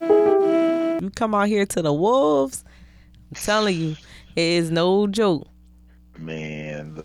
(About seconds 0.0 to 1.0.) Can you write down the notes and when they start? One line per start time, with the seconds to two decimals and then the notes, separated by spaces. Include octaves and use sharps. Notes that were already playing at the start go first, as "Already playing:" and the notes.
Already playing: E4
0.09 G#4
0.26 G4
0.42 E4